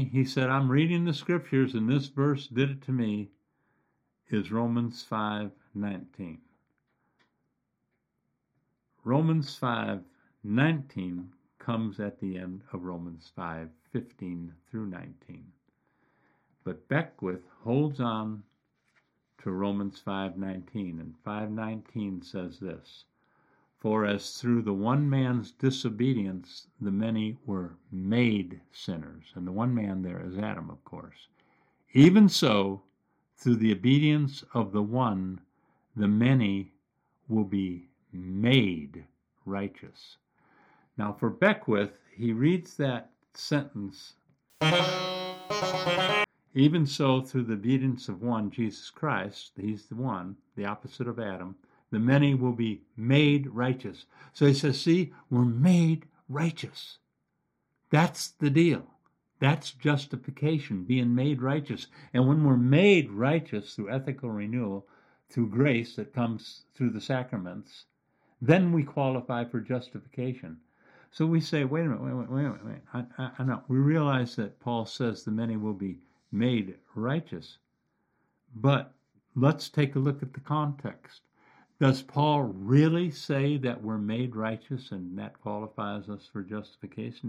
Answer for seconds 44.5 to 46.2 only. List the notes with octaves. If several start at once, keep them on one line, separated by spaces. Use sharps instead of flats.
D#3
F3
F#3
G#3
F#3
F#3
F3
F#3
G#3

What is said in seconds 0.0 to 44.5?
He said, I'm reading the scriptures, and this verse did it to me, is Romans 5 19. Romans 5 19 comes at the end of Romans 5 15 through 19. But Beckwith holds on to Romans 5:19 and 5:19 says this For as through the one man's disobedience the many were made sinners and the one man there is Adam of course even so through the obedience of the one the many will be made righteous. Now for Beckwith he reads that sentence